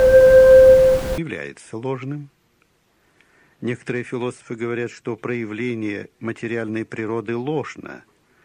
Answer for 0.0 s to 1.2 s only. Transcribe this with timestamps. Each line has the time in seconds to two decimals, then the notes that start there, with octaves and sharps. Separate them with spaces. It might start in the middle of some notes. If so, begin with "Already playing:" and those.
Already playing: C5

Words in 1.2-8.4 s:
является ложным. Некоторые философы говорят, что проявление материальной природы ложно,